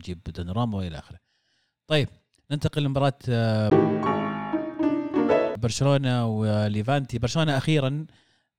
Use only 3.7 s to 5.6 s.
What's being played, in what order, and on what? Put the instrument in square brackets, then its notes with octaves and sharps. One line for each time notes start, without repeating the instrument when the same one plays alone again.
[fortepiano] A2 D#3 E3 F#4 G4
G#1 C#6
D#4
D4 D#4
A#3 D4 F#4
A4 B4 C#5 D#5 E5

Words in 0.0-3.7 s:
ونجيب دوناروما والى آخره. طيب ننتقل لمباراة آه،